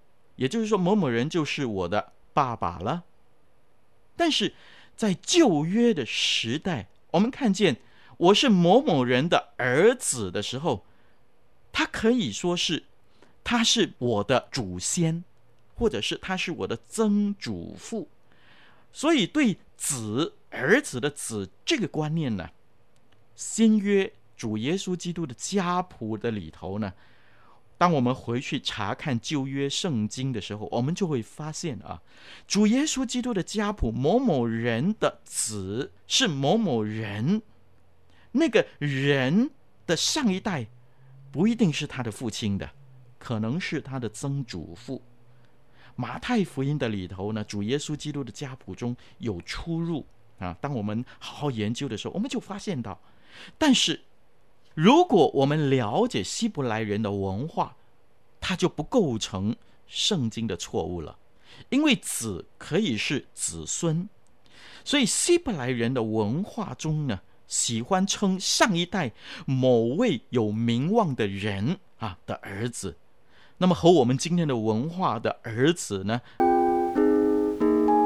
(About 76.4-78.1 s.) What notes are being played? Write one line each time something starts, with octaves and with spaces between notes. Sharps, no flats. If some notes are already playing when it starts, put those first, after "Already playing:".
Already playing: C4 F4 G#4 G5
C4 D#4 G#4
A#3 D#4 G#4
G#5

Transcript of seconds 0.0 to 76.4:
也就是说某某人就是我的爸爸了。但是在旧约的时代，我们看见。我是某某人的儿子的时候，他可以说是，他是我的祖先，或者是他是我的曾祖父。所以对子儿子的子这个观念呢，新约主耶稣基督的家谱的里头呢，当我们回去查看旧约圣经的时候，我们就会发现啊，主耶稣基督的家谱某某人的子是某某人。那个人的上一代不一定是他的父亲的，可能是他的曾祖父。马太福音的里头呢，主耶稣基督的家谱中有出入啊。当我们好好研究的时候，我们就发现到，但是如果我们了解希伯来人的文化，它就不构成圣经的错误了，因为子可以是子孙，所以希伯来人的文化中呢。喜欢称上一代某位有名望的人啊的儿子，那么和我们今天的文化的儿子呢，